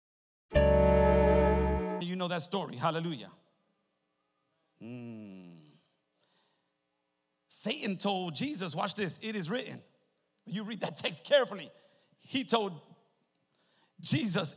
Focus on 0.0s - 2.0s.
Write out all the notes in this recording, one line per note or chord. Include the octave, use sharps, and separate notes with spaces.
C#2 F#3 D#4 A4 C#5 D5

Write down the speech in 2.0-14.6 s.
of you know that story? Hallelujah. Hmm. Satan told Jesus, watch this, it is written. You read that text carefully. He told Jesus,